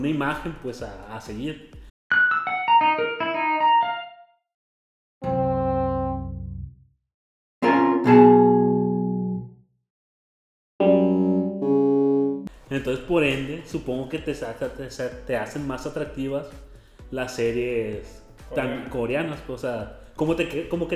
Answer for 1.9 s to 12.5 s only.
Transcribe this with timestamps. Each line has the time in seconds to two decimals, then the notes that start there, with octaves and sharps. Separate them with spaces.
2.12 F#6
2.31 E6
2.47 F#5
2.68 A#5
2.81 D#4
2.98 A#4
3.20 E4
3.34 D#4
3.60 A#5
3.83 F5
5.24 C2 F#2 C4
7.62 C4 C#4 F4 A#4
8.04 B1 B2 G#4 A5
10.80 F#2 G3
11.62 C#3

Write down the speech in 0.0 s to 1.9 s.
una imagen pues a, a seguir.